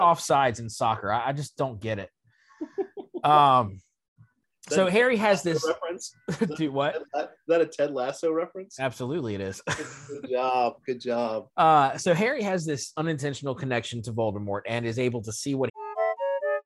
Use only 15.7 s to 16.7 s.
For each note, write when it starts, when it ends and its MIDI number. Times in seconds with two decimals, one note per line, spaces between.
15.76 15.92 68
15.76 15.92 81
15.95 16.10 69
15.95 16.10 76
15.95 16.10 78
15.95 16.10 84
16.19 16.37 73
16.19 16.37 82
16.41 16.55 68
16.41 16.55 74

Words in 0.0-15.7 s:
offsides in soccer, I, I just don't get it. Um, so Harry has this. reference. Do what? Is that- is that a Ted Lasso reference? Absolutely, it is. good job. Good job. Uh, so Harry has this unintentional connection to Voldemort and is able to see what